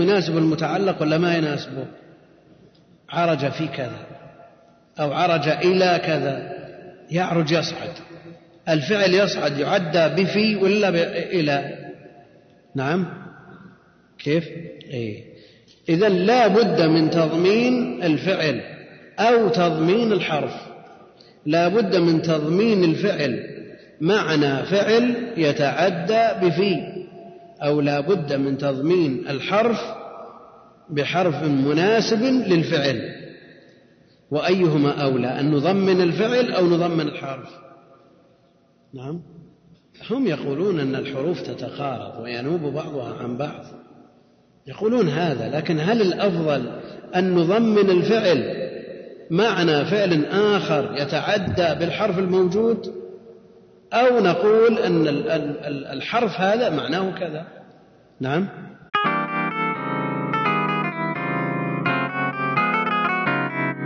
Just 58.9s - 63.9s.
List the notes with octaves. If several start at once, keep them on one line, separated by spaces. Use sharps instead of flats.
G#4
E3 G3 A#3 D4 G4
G4
A4
C#3 E3 G3 C4 D#4
A4
D#3 G3 B3 E4 G#4
G#4
F4
E4
C#3 E3 G3 C4 D#4 F4
C#3 F#3 A3 C4 F4
F#4
G4
F3 G#3 B3 G#4
A4
A4
G#4
F4
F#4
C#3 F#3 B3 D#4 F4
E4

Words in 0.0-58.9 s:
يناسب المتعلق ولا ما يناسبه؟ عرج في كذا أو عرج إلى كذا. يعرج يصعد. الفعل يصعد يعدى بفي ولا إلى. نعم. كيف؟ إيه. إذا لا بد من تضمين الفعل أو تضمين الحرف. لا بد من تضمين الفعل. معنى فعل يتعدى بفي. أو لا بد من تضمين الحرف بحرف مناسب للفعل. وأيهما أولى؟ أن نضمن الفعل أو نضمن الحرف؟ نعم. هم يقولون أن الحروف تتقارب وينوب بعضها عن بعض. يقولون هذا لكن هل الأفضل أن نضمن الفعل معنى فعل آخر يتعدى بالحرف الموجود؟ أو نقول أن الحرف هذا معناه كذا؟ نعم.